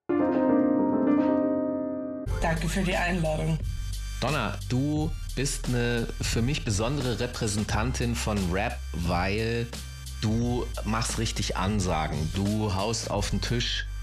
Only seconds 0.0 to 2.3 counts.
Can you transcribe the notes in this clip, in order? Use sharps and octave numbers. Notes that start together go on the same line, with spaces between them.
D4 F4
C4 D#4
F4
C4 D#4
A#3 D4
G3 A#3
A3 C4
A#3 D4
C4 D#4
D#4 G4